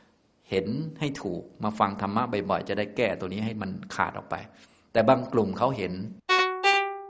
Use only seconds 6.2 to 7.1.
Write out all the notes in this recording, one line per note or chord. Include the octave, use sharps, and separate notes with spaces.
F#4
G4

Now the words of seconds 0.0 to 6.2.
เห็นให้ถูกมาฟังธรรมะบ่อยๆจะได้แก้ตัวนี้ให้มันขาดออกไปแต่บางกลุ่มเขาเห็น